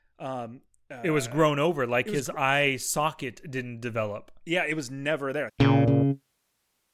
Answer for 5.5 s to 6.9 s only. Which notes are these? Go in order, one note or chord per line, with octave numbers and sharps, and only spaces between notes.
A#2 C#3
C#3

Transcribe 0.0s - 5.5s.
Um, uh, It was grown over, like his eye socket didn't develop. Yeah, it was never there.